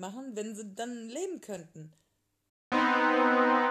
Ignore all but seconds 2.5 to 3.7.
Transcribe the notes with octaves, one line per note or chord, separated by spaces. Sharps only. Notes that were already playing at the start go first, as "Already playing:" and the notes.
B3 C4 D#4